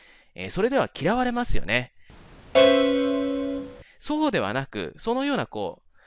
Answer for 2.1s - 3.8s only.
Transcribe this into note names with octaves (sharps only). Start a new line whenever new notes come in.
C#4 B4 C5 E5 C#6